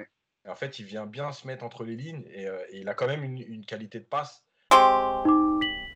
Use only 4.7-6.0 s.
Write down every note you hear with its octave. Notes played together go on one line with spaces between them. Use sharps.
G#3 C4 G4 C#6
D#4 D6
B6 F#7